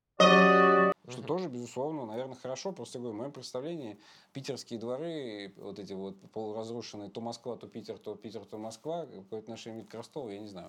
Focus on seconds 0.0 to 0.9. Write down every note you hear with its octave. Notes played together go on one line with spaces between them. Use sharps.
F#3 C#4 F#4 G4 D5 D#5